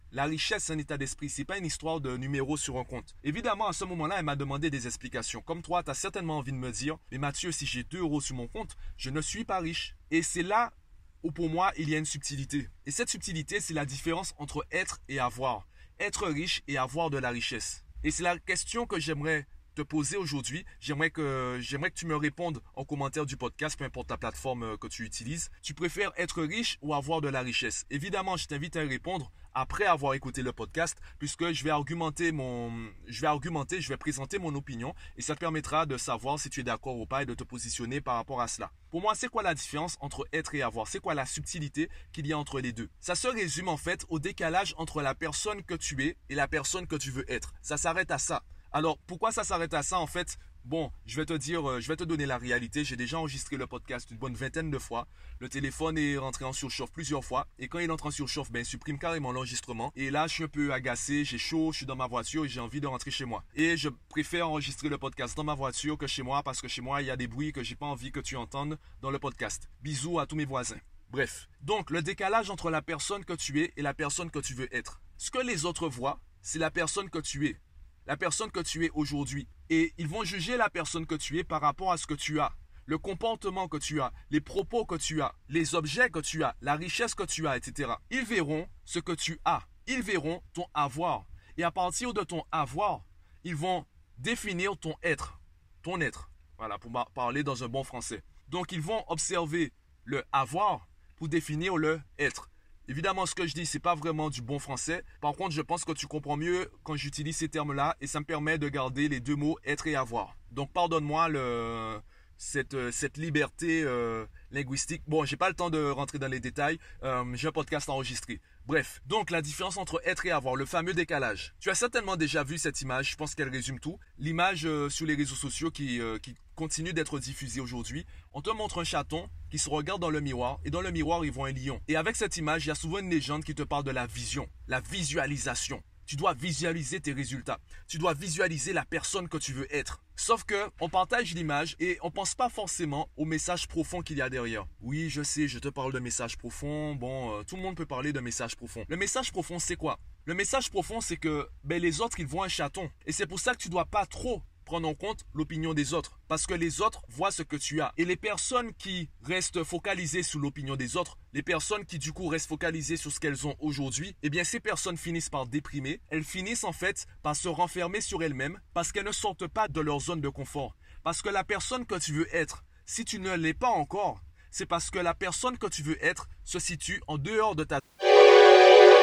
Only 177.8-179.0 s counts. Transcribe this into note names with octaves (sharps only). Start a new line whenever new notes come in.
F#4 G#4 B4 C#5 D5 G5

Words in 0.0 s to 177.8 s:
La richesse, c'est un état d'esprit. C'est pas une histoire de numéros sur un compte. Évidemment, à ce moment-là, elle m'a demandé des explications. Comme toi, tu as certainement envie de me dire, mais Mathieu, si j'ai 2 euros sur mon compte, je ne suis pas riche. Et c'est là où pour moi, il y a une subtilité. Et cette subtilité, c'est la différence entre être et avoir. Être riche et avoir de la richesse. Et c'est la question que j'aimerais te poser aujourd'hui. J'aimerais que, j'aimerais que tu me répondes en commentaire du podcast, peu importe la plateforme euh, que tu utilises. Tu préfères être riche ou avoir de la richesse? Évidemment, je t'invite à répondre après avoir écouté le podcast, puisque je vais argumenter mon, je vais argumenter, je vais présenter mon opinion, et ça te permettra de savoir si tu es d'accord ou pas et de te positionner par rapport à cela. Pour moi, c'est quoi la différence entre être et avoir? C'est quoi la subtilité qu'il y a entre les deux? Ça se résume en fait au décalage entre la personne que tu es et la personne que tu veux être. Ça s'arrête à ça. Alors, pourquoi ça s'arrête à ça En fait, Bon, je vais te dire, euh, je vais te donner la réalité. J'ai déjà enregistré le podcast une bonne vingtaine de fois. Le téléphone est rentré en surchauffe plusieurs fois. Et quand il entre en surchauffe, ben, il supprime carrément l'enregistrement. Et là, je suis un peu agacé, j'ai chaud, je suis dans ma voiture et j'ai envie de rentrer chez moi. Et je préfère enregistrer le podcast dans ma voiture que chez moi parce que chez moi, il y a des bruits que j'ai pas envie que tu entendes dans le podcast. Bisous à tous mes voisins. Bref. Donc, le décalage entre la personne que tu es et la personne que tu veux être. Ce que les autres voient, c'est la personne que tu es la personne que tu es aujourd'hui. Et ils vont juger la personne que tu es par rapport à ce que tu as, le comportement que tu as, les propos que tu as, les objets que tu as, la richesse que tu as, etc. Ils verront ce que tu as. Ils verront ton avoir. Et à partir de ton avoir, ils vont définir ton être. Ton être. Voilà, pour parler dans un bon français. Donc, ils vont observer le avoir pour définir le être. Évidemment, ce que je dis, c'est pas vraiment du bon français. Par contre, je pense que tu comprends mieux quand j'utilise ces termes-là et ça me permet de garder les deux mots être et avoir. Donc, pardonne-moi le, cette, euh, cette liberté euh, linguistique. Bon, j'ai pas le temps de rentrer dans les détails. Euh, j'ai un podcast enregistré. Bref, donc la différence entre être et avoir, le fameux décalage. Tu as certainement déjà vu cette image, je pense qu'elle résume tout. L'image sur les réseaux sociaux qui, qui continue d'être diffusée aujourd'hui. On te montre un chaton qui se regarde dans le miroir et dans le miroir, il voit un lion. Et avec cette image, il y a souvent une légende qui te parle de la vision, la visualisation. Tu dois visualiser tes résultats. Tu dois visualiser la personne que tu veux être. Sauf que on partage l'image et on pense pas forcément au message profond qu'il y a derrière. Oui, je sais, je te parle de message profond. Bon, euh, tout le monde peut parler de message profond. Le message profond, c'est quoi? Le message profond, c'est que ben, les autres, ils voient un chaton. Et c'est pour ça que tu dois pas trop prendre en compte l'opinion des autres. Parce que les autres voient ce que tu as. Et les personnes qui restent focalisées sur l'opinion des autres, les personnes qui du coup restent focalisées sur ce qu'elles ont aujourd'hui, eh bien ces personnes finissent par déprimer. Elles finissent en fait par se renfermer sur elles-mêmes parce qu'elles ne sortent pas de leur zone de confort. Parce que la personne que tu veux être, si tu ne l'es pas encore, c'est parce que la personne que tu veux être se situe en dehors de ta